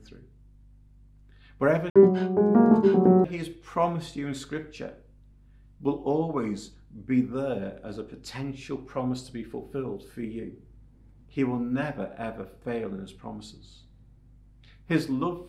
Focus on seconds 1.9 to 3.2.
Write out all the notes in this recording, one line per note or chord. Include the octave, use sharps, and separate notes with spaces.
G3
F#3
G#3
A#3
A3
G3
F#3
F#3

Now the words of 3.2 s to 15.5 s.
he has promised you in Scripture will always be there as a potential promise to be fulfilled for you. He will never ever fail in his promises. His love